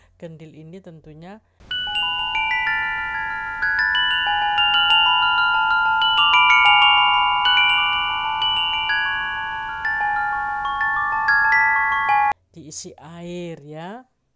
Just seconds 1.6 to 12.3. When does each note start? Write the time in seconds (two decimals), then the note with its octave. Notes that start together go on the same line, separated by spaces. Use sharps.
1.71 F#6 F#7
1.87 G#5
1.95 F7
2.03 B5
2.19 A5 F7
2.35 A5 D7
2.51 A5 B6
2.67 F6 A6
2.83 F6
2.98 F6
3.14 A5 G#6
3.30 F6
3.46 F6
3.62 F#6 G#6
3.78 B5 A6
3.94 B5 F#7
4.11 F#6 F7
4.27 G#5
4.42 G#5
4.58 F6 F7
4.74 F6 F#7
4.90 A5 F7
5.06 B5
5.22 F6
5.38 F6
5.54 A5
5.71 F6
5.85 A5
6.02 F6 F#7
6.18 D6 F7
6.33 B5 D7
6.49 F6 C#7
6.65 G#5 F7
6.82 C#6 F7
6.97 B5
7.14 B5
7.30 B5
7.45 F#6 F#7
7.57 F#6 D7
7.70 F7
7.78 D6
7.93 D6 F#7
8.09 A5
8.25 A5
8.41 A5 F#7
8.57 A5 F7
8.72 A5 D7
8.89 F#6 G#6
9.06 C#6
9.20 C#6
9.37 A5
9.52 A5
9.69 F6
9.85 G#5 A6
10.01 G#5
10.16 F6
10.33 C#6
10.49 G#5
10.65 C#6
10.81 A5 A6
10.96 D6
11.12 A5
11.28 F6 G#6
11.44 A5
11.52 B6
11.60 A5
11.76 C#6
11.92 C#6
12.09 G#5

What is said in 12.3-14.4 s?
diisi air ya